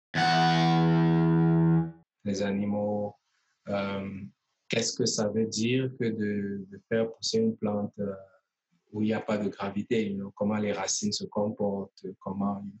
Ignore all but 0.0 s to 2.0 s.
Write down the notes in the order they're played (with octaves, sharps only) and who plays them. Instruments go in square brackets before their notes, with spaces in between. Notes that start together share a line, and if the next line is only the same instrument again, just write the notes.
[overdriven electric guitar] E2 F#5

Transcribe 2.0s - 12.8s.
les animaux. Euh, qu'est-ce que ça veut dire que de, faire pousser une plante euh, où il n'y a pas de gravité, comment les racines se comportent, comment